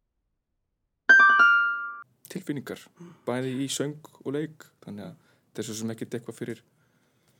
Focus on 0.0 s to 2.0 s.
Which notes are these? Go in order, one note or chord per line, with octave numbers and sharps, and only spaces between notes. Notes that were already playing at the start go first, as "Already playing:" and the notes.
G6
D6
F#6
F6